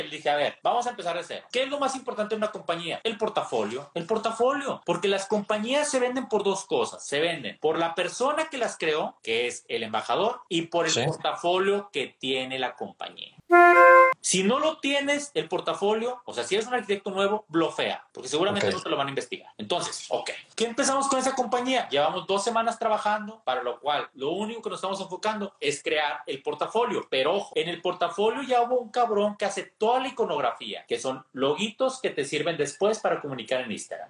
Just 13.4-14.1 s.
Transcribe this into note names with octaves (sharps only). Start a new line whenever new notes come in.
F4
C5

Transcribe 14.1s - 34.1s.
Si no lo tienes, el portafolio, o sea, si eres un arquitecto nuevo, blofea, porque seguramente no te lo van a investigar. Entonces, ok, ¿qué empezamos con esa compañía? Llevamos dos semanas trabajando, para lo cual lo único que nos estamos enfocando es crear el portafolio. Pero ojo, en el portafolio ya hubo un cabrón que hace toda la iconografía, que son loguitos que te sirven después para comunicar en Instagram.